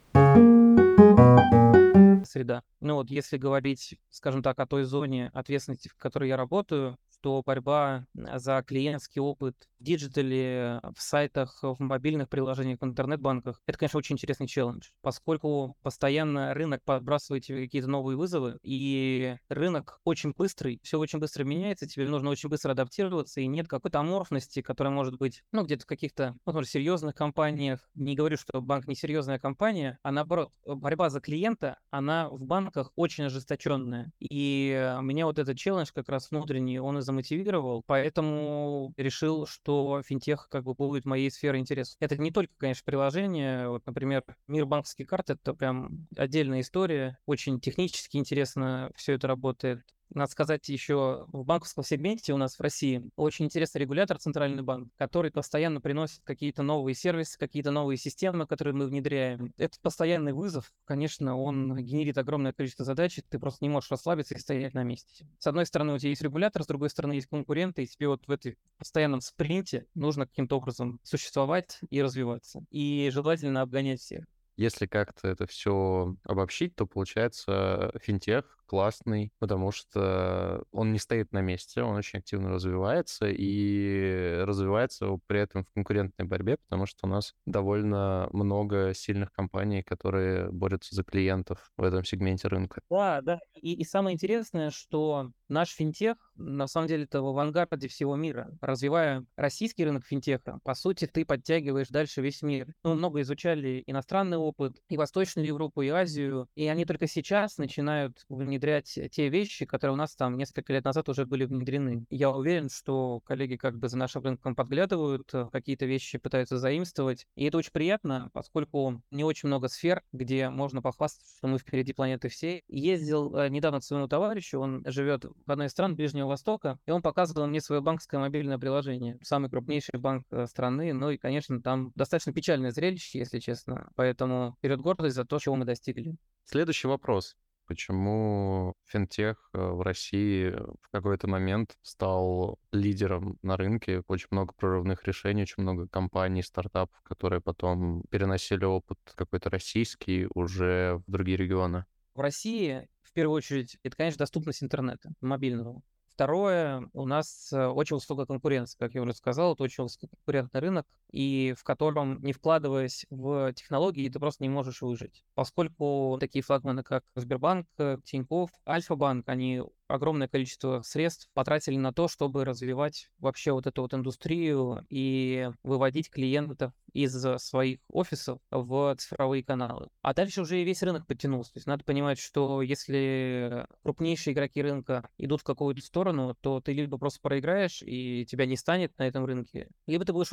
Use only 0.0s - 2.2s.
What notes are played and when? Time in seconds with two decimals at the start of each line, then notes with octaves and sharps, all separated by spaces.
0.15 C#3
0.35 A#3
0.77 F#4
0.98 G#3
1.17 B2
1.37 G5
1.52 A#2
1.74 F#4
1.94 G3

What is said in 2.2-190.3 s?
среда. Ну вот если говорить, скажем так, о той зоне ответственности, в которой я работаю, что борьба за клиентский опыт в digital е, в сайтах, в мобильных приложениях, в интернет-банках, это, конечно, очень интересный челлендж, поскольку постоянно рынок подбрасывает тебе какие-то новые вызовы, и рынок очень быстрый, все очень быстро меняется, тебе нужно очень быстро адаптироваться, и нет какой-то аморфности, которая может быть, ну, где-то в каких-то, возможно, серьезных компаниях. Не говорю, что банк не серьезная компания, а наоборот, борьба за клиента, она в банках очень ожесточенная. И меня вот этот челлендж как раз внутренний, он и замотивировал, поэтому решил, что финтех как бы будет моей сферой интересов. Это не только, конечно, приложение. Вот, например, мир банковских карт— это прям отдельная история. Очень технически интересно все это работает. Надо сказать, еще в банковском сегменте у нас в России очень интересный регулятор, Центральный банк, который постоянно приносит какие-то новые сервисы, какие-то новые системы, которые мы внедряем. Это постоянный вызов. Конечно, он генерит огромное количество задач, ты просто не можешь расслабиться и стоять на месте. С одной стороны, у тебя есть регулятор, с другой стороны, есть конкуренты, и тебе вот в этой постоянном спринте нужно каким-то образом существовать и развиваться. И желательно обгонять всех. Если как-то это все обобщить, то получается финтех классный, потому что он не стоит на месте, он очень активно развивается и развивается при этом в конкурентной борьбе, потому что у нас довольно много сильных компаний, которые борются за клиентов в этом сегменте рынка. Да, да. И, и самое интересное, что наш финтех, на самом деле, это в авангарде всего мира. Развивая российский рынок финтеха, по сути, ты подтягиваешь дальше весь мир. Мы много изучали иностранный опыт, и Восточную Европу, и Азию, и они только сейчас начинают внедрять те вещи, которые у нас там несколько лет назад уже были внедрены. Я уверен, что коллеги как бы за нашим рынком подглядывают, э, какие-то вещи пытаются заимствовать. И это очень приятно, поскольку не очень много сфер, где можно похвастаться, что мы впереди планеты всей. Ездил э, недавно к своему товарищу, он живет в одной из стран Ближнего Востока, и он показывал мне свое банковское мобильное приложение. Самый крупнейший банк э, страны. Ну и, конечно, там достаточно печальное зрелище, если честно. Поэтому вперед гордость за то, чего мы достигли. Следующий вопрос почему финтех э, в России в какой-то момент стал лидером на рынке. Очень много прорывных решений, очень много компаний, стартапов, которые потом переносили опыт какой-то российский уже в другие регионы. В России, в первую очередь, это, конечно, доступность интернета мобильного. Второе, у нас э, очень высокая конкуренция, как я уже сказал, это очень высококонкурентный рынок, и в котором, не вкладываясь в технологии, ты просто не можешь выжить. Поскольку такие флагманы, как Сбербанк, Тинькофф, Альфа-банк, они огромное количество средств потратили на то, чтобы развивать вообще вот эту вот индустрию и выводить клиентов из своих офисов в цифровые каналы. А дальше уже и весь рынок подтянулся. То есть надо понимать, что если крупнейшие игроки рынка идут в какую-то сторону, то ты либо просто проиграешь, и тебя не станет на этом рынке, либо ты будешь